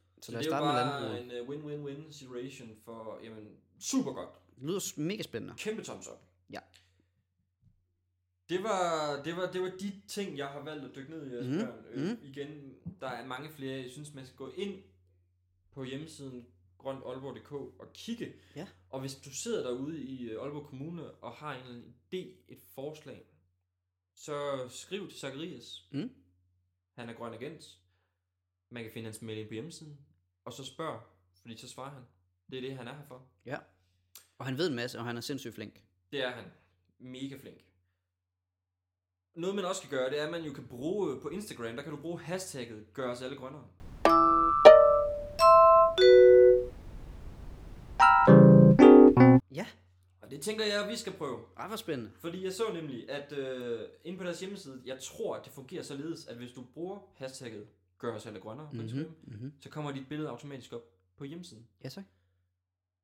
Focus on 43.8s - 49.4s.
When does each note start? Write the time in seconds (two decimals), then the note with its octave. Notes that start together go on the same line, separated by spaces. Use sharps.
44.05 E3 D6 E6
44.65 A#4 D5 D#5
45.39 E5 C6 E6
45.98 F#4 B4
48.00 G5 A#5 B5 E6 F6
48.27 C#3 E3 G3 C5
48.79 C4 D4 F#4 G#4 A#4
49.17 B2 C4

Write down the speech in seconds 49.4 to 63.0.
Ja, Og det tænker jeg, at vi skal prøve. ej, hvor spændende. Fordi jeg så nemlig, at øh, inde på deres hjemmeside, jeg tror, at det fungerer således, at hvis du bruger hashtagget gør os alle grønnere på Instagram, Mm-hmm. Mm-hmm. så kommer dit billede automatisk op på hjemmesiden. Ja, tak.